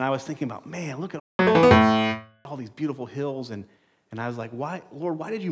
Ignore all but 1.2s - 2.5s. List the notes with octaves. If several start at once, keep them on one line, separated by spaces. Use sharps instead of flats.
F#3
A3
E3
B3
A2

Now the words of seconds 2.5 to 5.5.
all these beautiful hills. And, and I was like, why, Lord, why did you